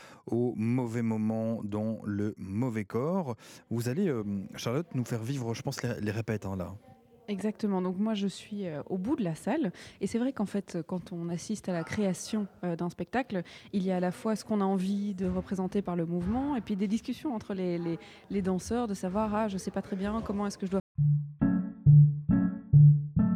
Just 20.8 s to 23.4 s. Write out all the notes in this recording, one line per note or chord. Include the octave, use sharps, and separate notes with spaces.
D3
F#3 A3 C#4
D3
F#3 A3 C#4
D3
F#3 A3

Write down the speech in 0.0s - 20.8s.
au mauvais moment, dans le mauvais corps. Vous allez, euh, Charlotte, nous faire vivre, je pense, les, les répètes hein, là. Exactement. Donc moi, je suis euh, au bout de la salle. Et c'est vrai qu'en fait, quand on assiste à la création euh, d'un spectacle, il y a à la fois ce qu'on a envie de représenter par le mouvement, et puis des discussions entre les, les, danseurs, de savoir, ah, je sais pas très bien comment est-ce que je dois